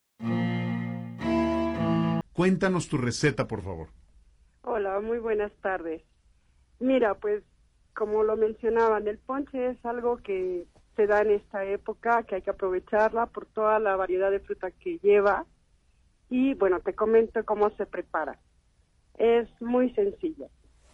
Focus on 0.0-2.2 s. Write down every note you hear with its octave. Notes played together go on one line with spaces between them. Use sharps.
A#2 F3
D#2 E4
A2 E3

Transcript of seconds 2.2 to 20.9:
Cuéntanos tu receta, por favor. Hola, muy buenas tardes. Mira, pues como lo mencionaban, el ponche es algo que se da en esta época, que hay que aprovecharla por toda la variedad de fruta que lleva. Y bueno, te comento cómo se prepara. Es muy sencillo.